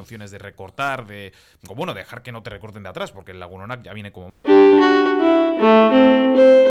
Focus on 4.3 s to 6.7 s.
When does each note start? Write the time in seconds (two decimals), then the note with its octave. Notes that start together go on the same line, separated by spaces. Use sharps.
4.45 D4 G4
4.80 F#4
5.19 E4
5.59 A3
5.92 C4
6.37 C5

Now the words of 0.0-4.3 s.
opciones de recortar, de o bueno, dejar que no te recorten de atrás, porque el Lagunonac ya viene como